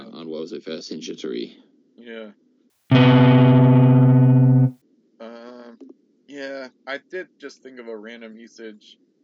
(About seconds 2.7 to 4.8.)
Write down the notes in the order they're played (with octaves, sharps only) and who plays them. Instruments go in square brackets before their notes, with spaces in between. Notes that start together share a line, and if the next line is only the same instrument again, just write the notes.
[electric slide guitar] C3 B3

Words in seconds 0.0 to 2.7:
on Wozefest Injittery. Yeah.